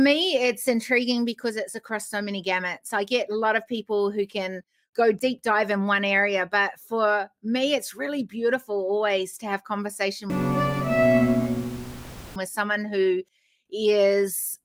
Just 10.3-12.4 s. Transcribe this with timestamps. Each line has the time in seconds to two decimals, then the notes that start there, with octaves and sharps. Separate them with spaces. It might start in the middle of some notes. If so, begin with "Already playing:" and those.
Already playing: C#3 F#3 B3 D4
10.53 D5
10.87 B2 A#3 C#4 E5